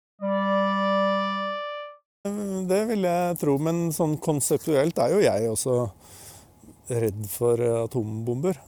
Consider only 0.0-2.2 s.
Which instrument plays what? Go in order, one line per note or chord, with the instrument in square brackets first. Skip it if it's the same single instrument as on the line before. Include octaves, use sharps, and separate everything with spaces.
[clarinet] G3 [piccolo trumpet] D5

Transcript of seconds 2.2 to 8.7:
det, vil jeg tro. Men sånn konseptuelt er jo jeg også redd for atombomber.